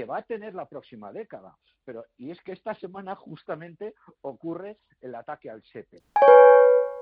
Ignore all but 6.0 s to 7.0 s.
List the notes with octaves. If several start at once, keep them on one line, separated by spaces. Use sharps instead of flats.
G#5
C#5
B4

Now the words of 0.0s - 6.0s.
va a tener la próxima década. Pero, y es que esta semana justamente ocurre el ataque al SEPE.